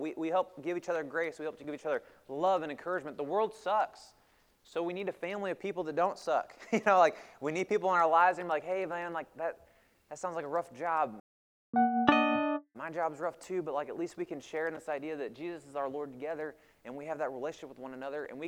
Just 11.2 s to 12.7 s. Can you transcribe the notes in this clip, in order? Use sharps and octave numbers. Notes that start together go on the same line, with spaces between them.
A#3 F#5
D4 D#5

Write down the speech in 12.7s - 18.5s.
My job's rough too, but like at least we can share in this idea that Jesus is our Lord together and we have that relationship with one another and we